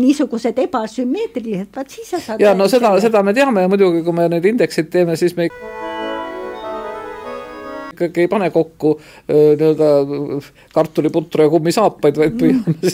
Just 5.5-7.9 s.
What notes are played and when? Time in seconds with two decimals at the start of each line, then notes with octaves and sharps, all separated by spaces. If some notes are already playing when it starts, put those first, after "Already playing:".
Already playing: B4
5.61 A3
5.81 E4
6.02 C#4
6.22 F#4
6.42 A3 B4
6.53 F#5
6.62 D#4 E5
6.73 D#5
6.83 G#4 B4
6.93 A4
7.03 G#4 B4
7.13 D#5
7.24 B3 C#5
7.44 D#4
7.65 C#4